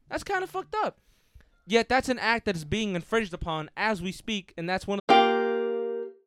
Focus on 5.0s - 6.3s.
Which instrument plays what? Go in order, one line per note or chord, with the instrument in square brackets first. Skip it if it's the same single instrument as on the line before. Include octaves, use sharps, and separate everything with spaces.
[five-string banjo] A#3 F4 G4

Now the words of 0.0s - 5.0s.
That's kind of fucked up. Yet that's an act that is being infringed upon as we speak, and that's one